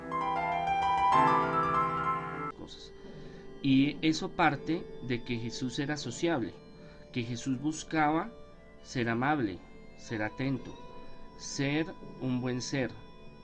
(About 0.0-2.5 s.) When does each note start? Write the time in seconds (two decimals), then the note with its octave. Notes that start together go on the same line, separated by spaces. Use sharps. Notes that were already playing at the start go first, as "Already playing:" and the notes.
Already playing: C2 C3 E3
0.12 C6
0.21 G5 B5
0.36 F5 A5
0.52 G5
0.67 G5
0.82 G5 B5
0.97 G5 B5
1.12 D2 C3 E3 A5 C6
1.27 B5 D6
1.43 F6
1.53 E6
1.63 D6
1.74 C6 E6
1.97 F6
2.04 C6 E6
2.33 D3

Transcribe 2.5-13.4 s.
cosas. Y eso parte de que Jesús era sociable, que Jesús buscaba ser amable, ser atento, ser un buen ser,